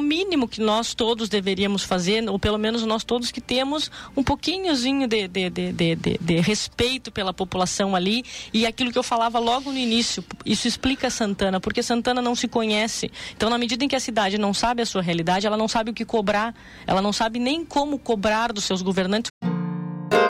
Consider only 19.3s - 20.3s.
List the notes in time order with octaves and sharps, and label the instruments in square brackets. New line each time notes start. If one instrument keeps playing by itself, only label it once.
[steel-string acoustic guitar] D3 F3 A#3
[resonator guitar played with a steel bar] G#3 A#3 C5 [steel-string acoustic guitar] G4 A4 G#5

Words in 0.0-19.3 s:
o mínimo que nós todos deveríamos fazer, ou pelo menos nós todos que temos um pouquinhozinho de, de, de, de, de- de respeito pela população ali e aquilo que eu falava logo no início, isso explica Santana, porque Santana não se conhece. Então, na medida em que a cidade não sabe a sua realidade, ela não sabe o que cobrar, ela não sabe nem como cobrar dos seus governantes,